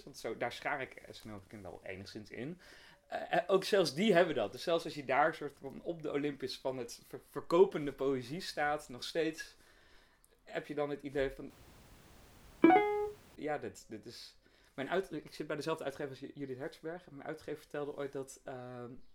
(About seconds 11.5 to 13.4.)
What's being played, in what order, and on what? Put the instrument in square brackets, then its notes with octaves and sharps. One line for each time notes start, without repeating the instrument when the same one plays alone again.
[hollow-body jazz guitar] E4
F#5
G#4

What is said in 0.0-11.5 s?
Want zo, daar schaar ik SNL wel enigszins in. Ook zelfs die hebben dat. Dus zelfs als je daar soort van op de Olympus van het ver- verkopende poëzie staat... nog steeds heb je dan het idee van...